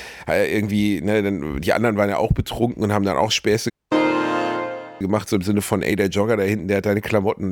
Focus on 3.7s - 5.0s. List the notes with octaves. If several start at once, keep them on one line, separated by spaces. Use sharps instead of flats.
F2 A#2 D#3 D#4 F4 C5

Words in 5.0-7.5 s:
gemacht, so im Sinne von, ey, der Jogger da hinten, der hat deine Klamotten und